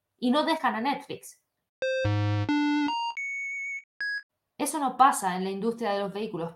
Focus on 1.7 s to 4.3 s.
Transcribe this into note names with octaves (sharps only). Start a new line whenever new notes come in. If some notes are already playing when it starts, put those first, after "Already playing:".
C5
G#2
D4
A#5
C#7
G#6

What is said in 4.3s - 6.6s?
Eso no pasa en la industria de los vehículos.